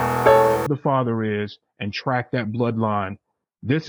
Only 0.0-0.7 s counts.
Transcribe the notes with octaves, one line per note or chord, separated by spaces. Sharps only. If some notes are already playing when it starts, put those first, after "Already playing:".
Already playing: E1 E2 B2 A3
A4 C#5